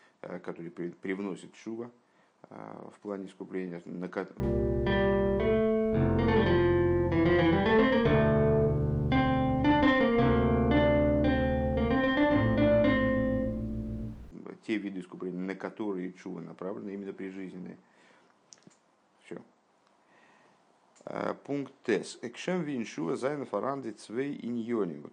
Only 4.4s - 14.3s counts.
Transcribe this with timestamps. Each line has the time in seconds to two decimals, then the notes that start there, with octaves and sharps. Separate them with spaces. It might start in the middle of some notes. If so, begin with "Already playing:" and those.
Already playing: C2 A#2 G3
4.87 G3
5.40 A3
5.93 F1 E2 C3
6.19 A#3
6.28 A3
6.36 G3
6.46 F3
7.12 E3
7.26 F3
7.39 E3
7.53 G3
7.66 A3
7.79 C4
7.92 A#3
8.05 E1 D2 D3 A3
9.12 C4
9.64 D4
9.83 C4
10.01 A#3
10.18 D2 C3 A#3
10.71 D4
11.24 C4
11.77 A#3
11.91 C4
12.04 C4
12.17 D4
12.30 A#1 A2 C4
12.58 D4
12.84 C4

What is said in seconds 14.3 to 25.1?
те виды искупления, на которые Чува направлены именно прижизненные. Все. Э, пункт Тес. Экшем виншува зайна фаранди цвей иньоним.